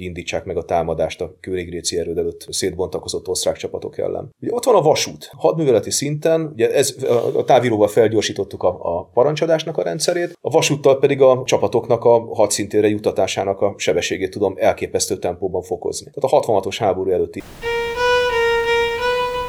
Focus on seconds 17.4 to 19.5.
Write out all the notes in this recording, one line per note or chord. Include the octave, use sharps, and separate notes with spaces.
A#4
B4
A#4
A#4
B4